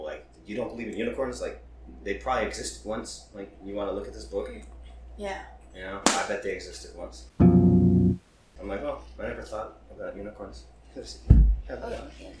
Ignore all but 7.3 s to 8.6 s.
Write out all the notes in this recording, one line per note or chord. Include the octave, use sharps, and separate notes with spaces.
C2 F#2 B2 F3